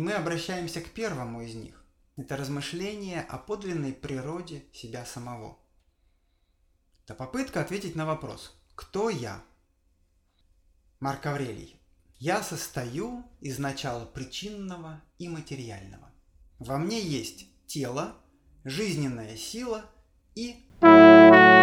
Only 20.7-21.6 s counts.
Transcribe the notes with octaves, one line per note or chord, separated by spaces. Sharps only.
A2 F#3 E4
F#4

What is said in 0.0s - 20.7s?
мы обращаемся к первому из них. Это размышление о подлинной природе себя самого. Это попытка ответить на вопрос «Кто я?». Марк Аврелий. «Я состою из начала причинного и материального. Во мне есть тело, жизненная сила и